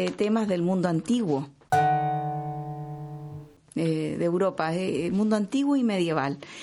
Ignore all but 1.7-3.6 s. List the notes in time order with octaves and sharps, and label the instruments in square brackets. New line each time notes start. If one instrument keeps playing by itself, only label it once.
[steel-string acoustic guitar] D3 D#3 [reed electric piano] F#5